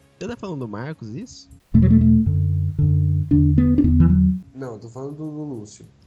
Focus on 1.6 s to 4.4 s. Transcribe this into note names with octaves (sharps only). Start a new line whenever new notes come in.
E2 B2 A3
F#3
A3
A3
F#2 D3
F#2 D3
E2 D3 D4
B3
D4
E2 D3 B3
E3
F#3